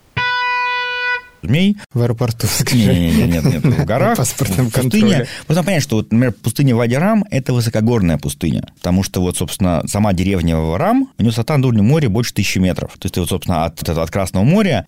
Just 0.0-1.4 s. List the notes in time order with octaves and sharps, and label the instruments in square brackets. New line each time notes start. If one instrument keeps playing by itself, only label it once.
[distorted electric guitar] B4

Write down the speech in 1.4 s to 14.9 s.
змей. В аэропорту, скажи. Нет, нет, нет, в горах. паспортном контроле. Нужно понять, что, вот, например, пустыня Вадирам– это высокогорная пустыня, потому что вот, собственно, сама деревня Варам, у нее высота над уровнем моря больше тысячи метров. То есть ты вот, собственно, от, от Красного моря